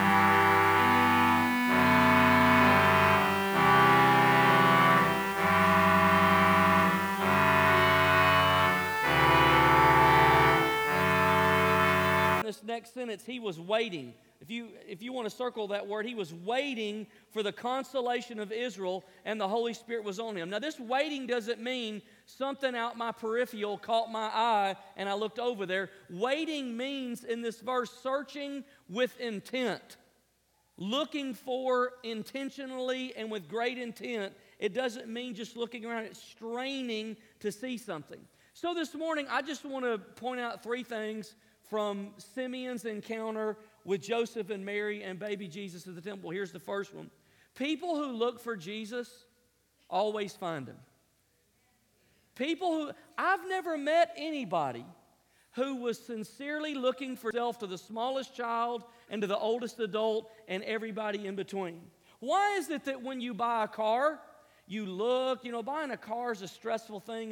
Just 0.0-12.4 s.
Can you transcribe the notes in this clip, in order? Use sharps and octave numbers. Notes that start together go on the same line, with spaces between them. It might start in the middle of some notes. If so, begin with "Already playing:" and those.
Already playing: G2 E3 G3
G3
B3
F#2 D3
G3
E2 C3 E3
F#3
G3
F#2 E3 G3
F#2 D3 G3
F#4
F#4
A4
D2 C3 E3 B4
A4
A4
F#2 D3
A4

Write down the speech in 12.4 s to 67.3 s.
this next sentence. He was waiting. If you, if you want to circle that word, he was waiting for the consolation of Israel, and the Holy Spirit was on him. Now, this waiting doesn't mean something out my peripheral caught my eye and I looked over there. Waiting means in this verse, searching with intent, looking for intentionally and with great intent. It doesn't mean just looking around, it's straining to see something. So, this morning, I just want to point out three things from Simeon's encounter with Joseph and Mary and baby Jesus at the temple. Here's the first one People who look for Jesus always find him. People who, I've never met anybody who was sincerely looking for self to the smallest child and to the oldest adult and everybody in between. Why is it that when you buy a car, you look, you know, buying a car is a stressful thing.